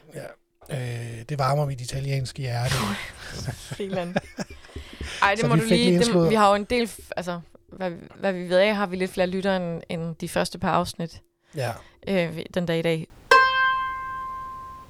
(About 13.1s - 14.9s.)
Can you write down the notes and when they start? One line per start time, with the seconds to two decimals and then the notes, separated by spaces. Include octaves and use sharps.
13.31 C5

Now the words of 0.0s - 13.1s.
ja. Øh, det varmer mit italienske hjerte. Filan. Ej, det Så må du lige en Det, vi har jo en del... Altså, hvad, hvad vi ved af, har vi lidt flere lyttere end, end de første par afsnit ja. øh, den dag i dag.